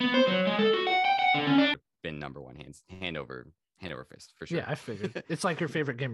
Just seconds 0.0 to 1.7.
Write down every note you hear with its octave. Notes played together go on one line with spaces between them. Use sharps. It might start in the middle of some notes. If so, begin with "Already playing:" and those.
B3
C5
F#3
G#3
A4
F#4
F#5
G5
F#5
D3
C#4
D4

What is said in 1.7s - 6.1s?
have been number one hands hand over hand over fist for sure. Yeah, I figured it's like your favorite game